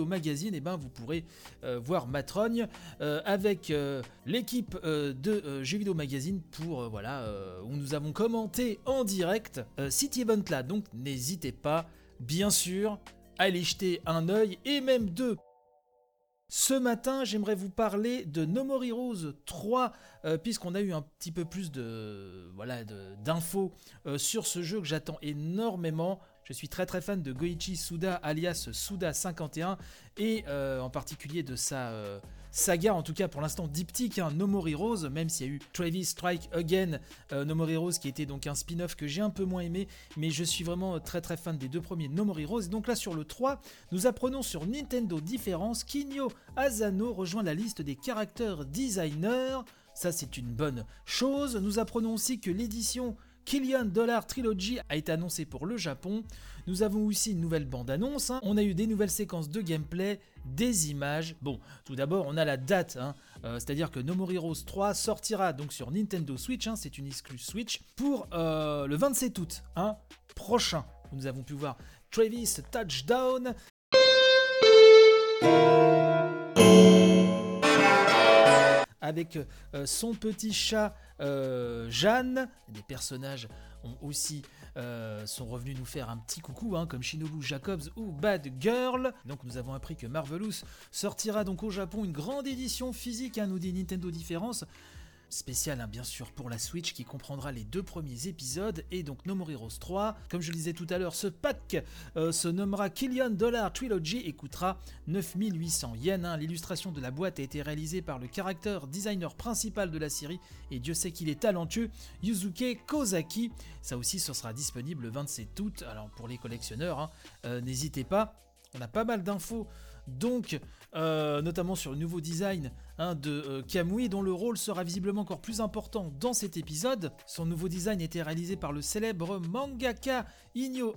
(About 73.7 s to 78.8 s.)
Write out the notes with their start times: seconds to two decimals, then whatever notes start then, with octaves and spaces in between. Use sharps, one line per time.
73.94 C5
74.63 A4
75.41 D#3 E4 F4 A#4
76.57 F#2 A2 C5
77.62 A3 C4 D4
77.75 C3 G3
78.07 A2 A#3 E5
78.45 C#3 B3 B4